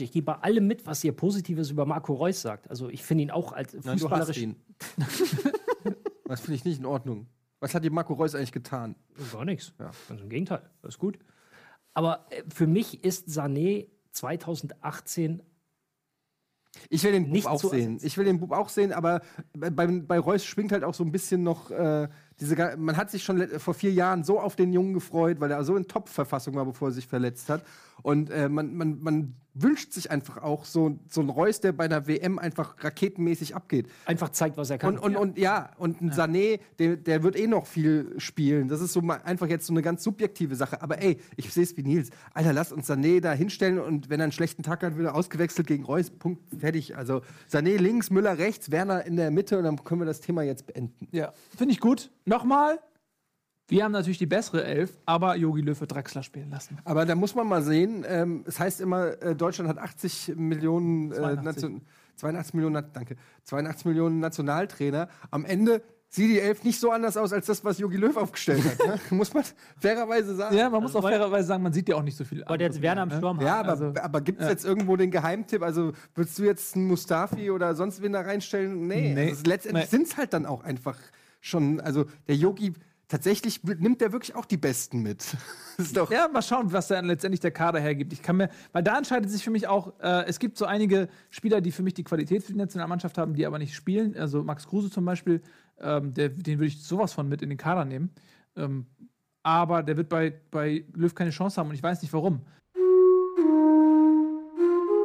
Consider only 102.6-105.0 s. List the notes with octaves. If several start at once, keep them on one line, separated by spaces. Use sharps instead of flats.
F#4
F4
D#4
F4
G#4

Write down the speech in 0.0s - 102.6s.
Ich gehe bei allem mit, was ihr Positives über Marco Reus sagt. Also ich finde ihn auch als Nein, du ihn. das finde ich nicht in Ordnung. Was hat die Marco Reus eigentlich getan? Gar nichts. Ja. Ganz im Gegenteil. Das ist gut. Aber äh, für mich ist Sané 2018 Ich will den Bub auch sehen. Ich will den Bub auch sehen, aber bei, bei, Reus schwingt halt auch so ein bisschen noch äh, diese. Man hat sich schon vor vier Jahren so auf den Jungen gefreut, weil er so in Top-Verfassung war, bevor er sich verletzt hat. Und äh, man, man, man wünscht sich einfach auch so, so einen Reus, der bei einer WM einfach raketenmäßig abgeht. einfach zeigt, was er kann. Und, und, und ja, und ein Sané, der, der wird eh noch viel spielen. Das ist so mal einfach jetzt so eine ganz subjektive Sache. Aber ey, ich sehe es wie Nils. Alter, lass uns Sané da hinstellen und wenn er einen schlechten Tag hat, wird er ausgewechselt gegen Reus. Punkt, fertig. Also Sané links, Müller rechts, Werner in der Mitte und dann können wir das Thema jetzt beenden. Ja, finde ich gut. Nochmal, wir haben natürlich die bessere Elf, aber Jogi Löw wird Draxler spielen lassen. Aber da muss man mal sehen, ähm, es heißt immer, äh, Deutschland hat 80 Millionen, äh, 82. Nation, 82 Millionen, danke, 82 Millionen Nationaltrainer. Am Ende sieht die Elf nicht so anders aus als das, was Jogi Löw aufgestellt hat. Ne? muss man fairerweise sagen. Ja, man muss auch fairerweise sagen, man sieht ja auch nicht so viel. Wollt ihr jetzt Werner am ne? Sturm Ja, haben? aber, Also, aber gibt es jetzt irgendwo den Geheimtipp? Also würdest du jetzt einen Mustafi oder sonst wen da reinstellen? Nee, Nee. Also, letztendlich Nee. sind es halt dann auch einfach schon, also der Yogi, tatsächlich nimmt der wirklich auch die Besten mit. Ist doch, Ja, mal schauen, was dann letztendlich der Kader hergibt. Ich kann mir, weil da entscheidet sich für mich auch, äh, es gibt so einige Spieler, die für mich die Qualität für die Nationalmannschaft haben, die aber nicht spielen. Also Max Kruse zum Beispiel, ähm, der, den würde ich sowas von mit in den Kader nehmen. Ähm, aber der wird bei, bei Löw keine Chance haben und ich weiß nicht warum.